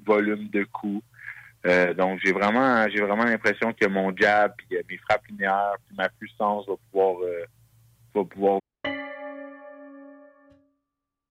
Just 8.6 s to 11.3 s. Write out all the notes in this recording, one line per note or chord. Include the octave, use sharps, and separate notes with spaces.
C#4 D5 B6 C7 F#7